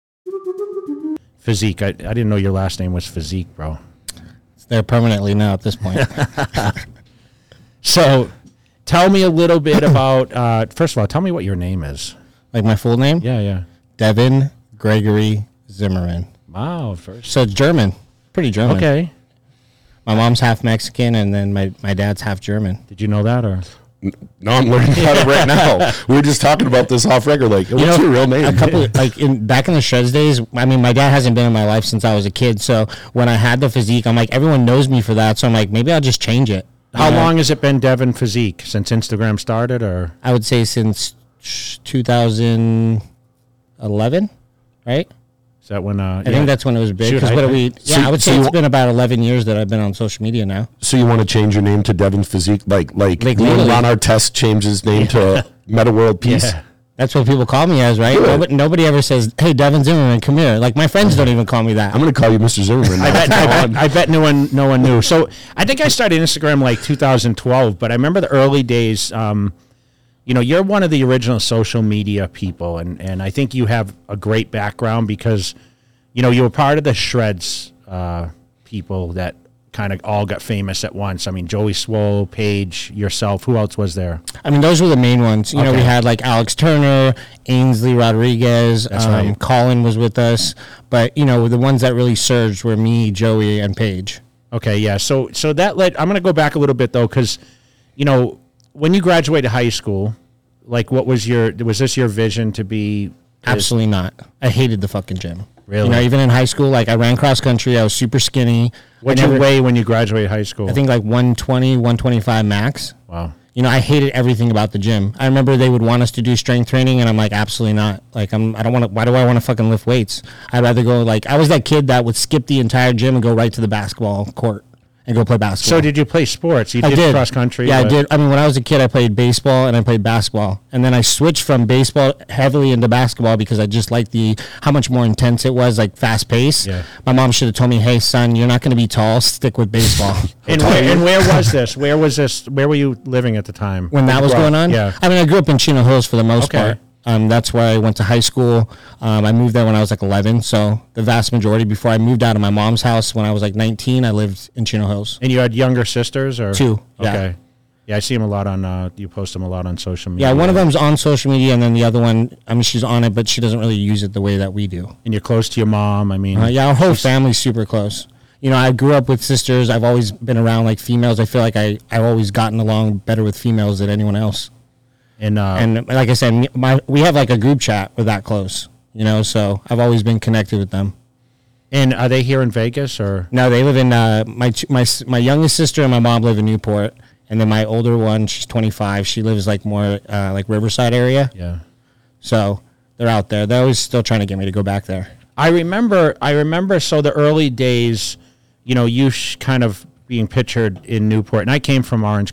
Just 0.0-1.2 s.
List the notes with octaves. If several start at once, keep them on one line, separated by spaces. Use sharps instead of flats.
F#4
G4
F#4
G#4
G4
D4
D#4